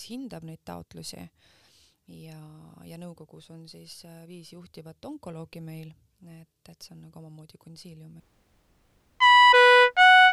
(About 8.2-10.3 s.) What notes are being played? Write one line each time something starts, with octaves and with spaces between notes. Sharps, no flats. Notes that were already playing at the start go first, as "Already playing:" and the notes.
B5
B4
F#5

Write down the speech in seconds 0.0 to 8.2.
siis hindab neid taotlusi ja, ja nõukogus on siis viis juhtivat onkoloogi meil et, et see on nagu omamoodi konsiilium,